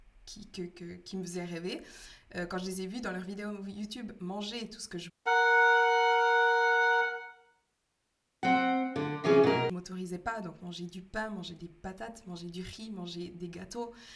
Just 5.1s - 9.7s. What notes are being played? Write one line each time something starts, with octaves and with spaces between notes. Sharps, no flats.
A#4 F#5
C4 F#5
D3
C3 E3 B3 C#4 G#4
B2 A#4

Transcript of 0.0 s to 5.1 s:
qui, qui me faisait rêver. Euh, quand je les ai vues dans leurs vidéos YouTube manger tout ce que je